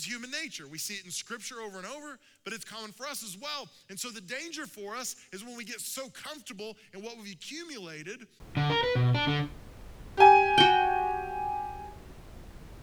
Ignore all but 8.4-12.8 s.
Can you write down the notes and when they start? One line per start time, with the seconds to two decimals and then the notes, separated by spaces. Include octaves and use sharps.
8.57 D3
8.70 A#4
8.83 B4
8.95 B2
9.15 D4
9.27 D3
10.17 G4 G#5
10.58 F#4 G5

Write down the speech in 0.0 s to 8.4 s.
is human nature. We see it in scripture over and over, but it's common for us as well. And so the danger for us is when we get so comfortable in what we've accumulated